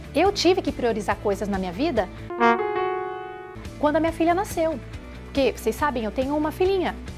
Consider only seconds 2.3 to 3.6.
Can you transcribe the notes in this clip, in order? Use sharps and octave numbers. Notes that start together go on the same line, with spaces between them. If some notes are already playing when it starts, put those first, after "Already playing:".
Already playing: F4
A#3 F#4
G#4
F#4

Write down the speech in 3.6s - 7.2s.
quando a minha filha nasceu. Porque vocês sabem, eu tenho uma filhinha